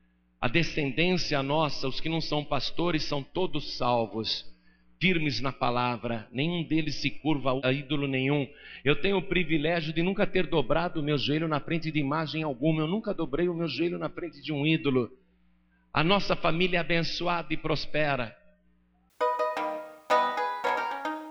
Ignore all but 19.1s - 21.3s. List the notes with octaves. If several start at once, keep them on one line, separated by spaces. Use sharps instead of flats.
B4 D#5
B4 D#5
D#3 G3 A#3
E3 G3 B3 B4 D#5
G#4 B4
B2 G#3 B3 A#4 C#5
G4 A#4
C#4
D#4